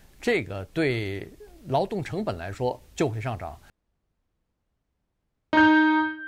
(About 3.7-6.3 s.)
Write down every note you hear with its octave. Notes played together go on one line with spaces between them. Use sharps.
D#4 G6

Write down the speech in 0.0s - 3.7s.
这个对劳动成本来说就会上涨。